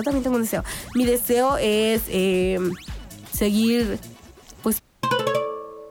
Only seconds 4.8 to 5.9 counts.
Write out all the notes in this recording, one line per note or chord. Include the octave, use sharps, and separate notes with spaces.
C5
B4
A4
C#5
D5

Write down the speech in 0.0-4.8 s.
yo también tengo un deseo, mi deseo es eh, seguir pues